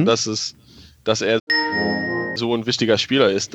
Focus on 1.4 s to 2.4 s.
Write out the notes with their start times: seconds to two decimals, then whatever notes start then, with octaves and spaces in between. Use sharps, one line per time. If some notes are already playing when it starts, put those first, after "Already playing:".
1.50 D#4 A#4 A#6
1.67 F2 G#2
2.01 A#2 F3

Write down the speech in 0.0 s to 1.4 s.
dass es dass er